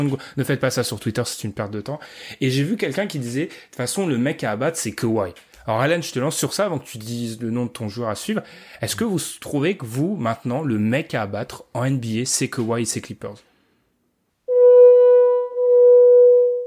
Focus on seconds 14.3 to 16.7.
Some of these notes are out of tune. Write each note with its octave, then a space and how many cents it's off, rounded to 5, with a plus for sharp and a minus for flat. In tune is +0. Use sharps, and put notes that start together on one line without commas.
B4 -5
B4 -10